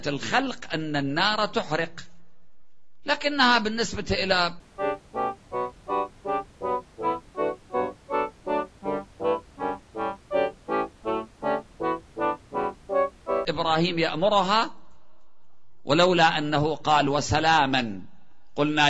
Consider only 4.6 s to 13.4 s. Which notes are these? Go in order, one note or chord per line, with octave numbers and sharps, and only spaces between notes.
C#3 G3 D4 G4 D5
B2 A3 C#4 G4
B2 F#3 B3 F#4 C#5
G3 D4 F#4 B4 D5
C#3 G3 D4 G4
G2 F#3 B3
A2 E3 B3 E4
E3 A3 D4 F#4
G2 F#3 B3 F#4 C#5
F#3 B3 D4 A4 C#5
F#3 A3 D4
F#2 D3 G3
G2 E3 A3 E4 B4
F#2 D3 G3 C#4
A2 G3 C#4
D3 F#3 C#4 G4 D5
E3 A3 C#4 G4
A2 F#3 A3
D3 A3 C#4 G4 D5
A2 E3 B3 F#4 B4
A2 E3 B3 D4
E2 C#3 G3 B3 F#4
G3 C#4 F#4 C#5
G3 B3 E4 G4 C#5